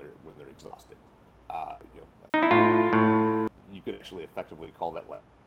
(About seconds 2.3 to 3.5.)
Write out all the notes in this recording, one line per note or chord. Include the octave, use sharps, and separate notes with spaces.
D#4
E4
A2 F4
A2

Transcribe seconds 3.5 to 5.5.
you could actually effectively call that like